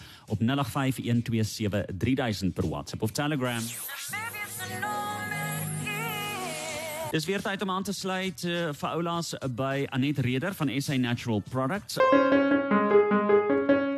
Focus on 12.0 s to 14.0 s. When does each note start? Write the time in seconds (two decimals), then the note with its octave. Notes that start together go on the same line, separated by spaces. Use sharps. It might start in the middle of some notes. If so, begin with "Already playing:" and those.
Already playing: C5
12.12 C#4
12.32 C#4
12.51 C#4
12.71 G#3
12.91 G#4
13.11 G#3
13.29 G#4
13.50 C#4
13.69 C#4